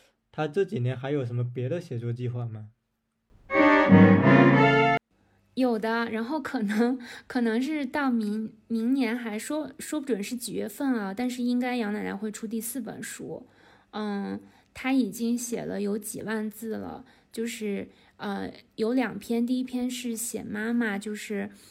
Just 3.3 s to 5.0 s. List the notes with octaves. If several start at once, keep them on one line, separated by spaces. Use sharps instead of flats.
D4 D#4 G4 C#5
G#2 D#3 F#3 G3 B3 C#4
C#3 E3 G3 A#3 C4 F4
A4 F5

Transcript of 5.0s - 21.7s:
有的，然后可能可能是到明明年还说说不准是几月份啊，但是应该杨奶奶会出第四本书，嗯，她已经写了有几万字了，就是呃有两篇，第一篇是写妈妈，就是